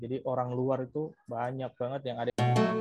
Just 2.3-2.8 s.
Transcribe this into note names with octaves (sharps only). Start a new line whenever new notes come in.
B2
F#3 A3